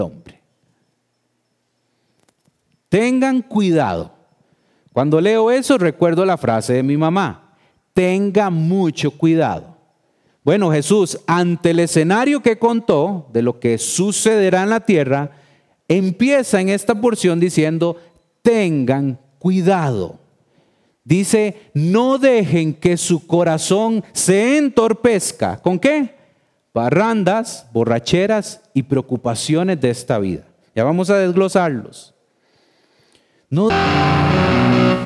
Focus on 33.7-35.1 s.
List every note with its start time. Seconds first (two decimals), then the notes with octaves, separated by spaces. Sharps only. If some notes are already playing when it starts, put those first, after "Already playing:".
Already playing: F2 G4
33.85 D3
34.07 F2
34.30 F#3
34.51 B2
34.72 F#3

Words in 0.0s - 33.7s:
Hombre. Tengan cuidado. Cuando leo eso recuerdo la frase de mi mamá. Tenga mucho cuidado. Bueno, Jesús, ante el escenario que contó de lo que sucederá en la tierra, empieza en esta porción diciendo, tengan cuidado. Dice, no dejen que su corazón se entorpezca. ¿Con qué? Parrandas, borracheras y preocupaciones de esta vida. Ya vamos a desglosarlos. No